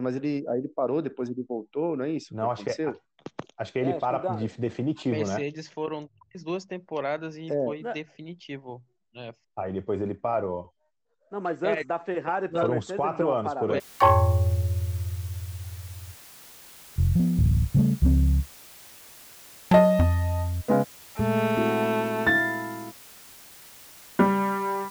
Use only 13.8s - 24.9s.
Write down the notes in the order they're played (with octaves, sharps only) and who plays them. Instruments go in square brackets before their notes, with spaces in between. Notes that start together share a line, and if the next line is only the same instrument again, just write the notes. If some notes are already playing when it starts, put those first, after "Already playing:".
[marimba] F2 G#2 C#5 G5 C#6
[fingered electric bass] F1
F3 B3
D1 A1
C#3 G3 A3
C#2 F3 G3 C4
[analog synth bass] F#3 [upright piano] D#5 A5
[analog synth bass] F2
[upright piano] C#3 G#3 B3
[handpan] A#2 G#3 G#4 [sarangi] A3
[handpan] C4 E4 F#4
[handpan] E4 F5 [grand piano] A6
[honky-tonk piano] G3